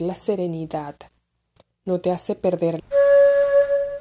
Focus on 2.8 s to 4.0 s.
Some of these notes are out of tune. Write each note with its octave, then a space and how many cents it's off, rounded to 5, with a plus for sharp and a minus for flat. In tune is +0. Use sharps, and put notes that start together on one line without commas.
C#5 +25